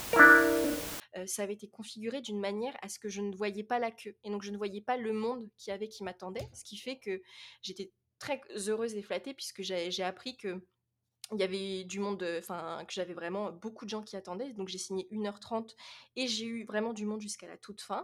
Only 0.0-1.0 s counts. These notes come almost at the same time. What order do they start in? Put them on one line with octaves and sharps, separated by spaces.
A#4 E4 D4